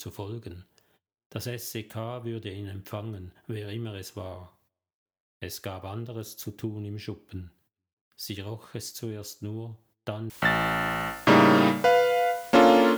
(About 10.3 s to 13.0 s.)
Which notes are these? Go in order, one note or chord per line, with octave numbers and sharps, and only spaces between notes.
A1 A6
A2 C#3 G3 A#3 D#4
B4 F5
A#3 C#4 D4 F4 A4